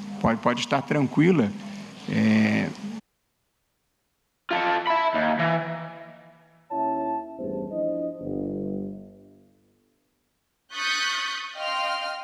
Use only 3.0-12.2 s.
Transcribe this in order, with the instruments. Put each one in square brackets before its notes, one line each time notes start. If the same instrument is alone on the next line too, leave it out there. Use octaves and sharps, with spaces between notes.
[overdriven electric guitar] F4 A4
E5 B5
D#2
E3
[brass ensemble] D#2 C#4 E4 C#5 E5 A5
A1 E2 G2 B3 G#4 C5
F3 D4 E4 C5 D#5
G1
[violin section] C#6 D#6 F#6 G6 A6 B6
D#5 F5 G5 C6 F6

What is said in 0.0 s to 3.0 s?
Pode, pode estar tranquila é,